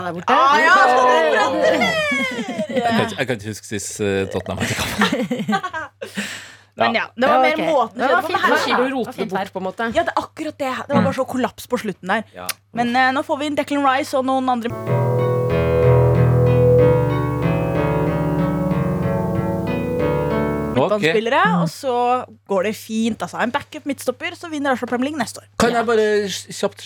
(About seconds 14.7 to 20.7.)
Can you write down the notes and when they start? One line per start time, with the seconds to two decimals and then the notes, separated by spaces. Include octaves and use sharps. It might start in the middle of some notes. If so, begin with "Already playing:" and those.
Already playing: A2 A3 F#4
14.86 E1
15.19 F#4
15.49 E2
15.82 E1
16.15 E1
16.46 B3
16.78 D2
17.10 F#4
17.42 A1
17.75 D2
18.06 D2
18.38 F#3
18.71 F#1
19.02 A2
19.35 A2
19.67 B3
19.99 D2
20.30 A3